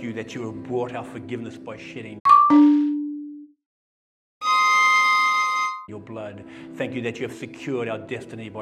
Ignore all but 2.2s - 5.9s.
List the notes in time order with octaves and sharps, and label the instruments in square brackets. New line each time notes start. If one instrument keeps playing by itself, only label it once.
[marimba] C#6 D6
[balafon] D4
[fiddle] C6 D#6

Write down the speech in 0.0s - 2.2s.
you that you have brought our forgiveness by shedding